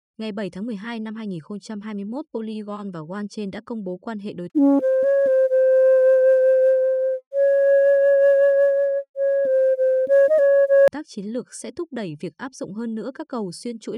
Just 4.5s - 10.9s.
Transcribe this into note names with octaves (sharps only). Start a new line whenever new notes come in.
D#4
C#4
C5
C#5
C5
C5
C#5
C#5
C5
C5
C#5
D#5
C#5
C#5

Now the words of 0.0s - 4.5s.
ngày 7 tháng 12 năm 2021, Polygon và OneChain đã công bố quan hệ đối